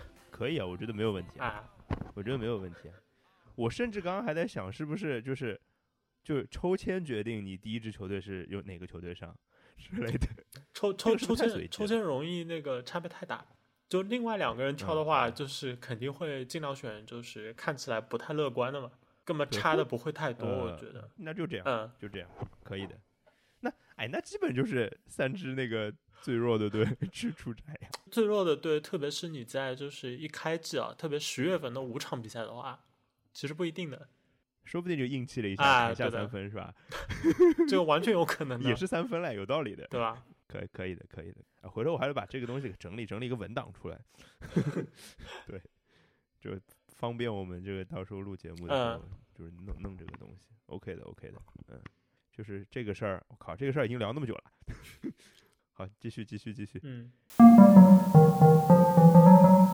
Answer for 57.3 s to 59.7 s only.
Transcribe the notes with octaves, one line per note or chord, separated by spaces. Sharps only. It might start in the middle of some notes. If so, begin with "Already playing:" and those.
A#3
G3
F#3
D#3
D#3
F3
E3
F3
F#3
F#3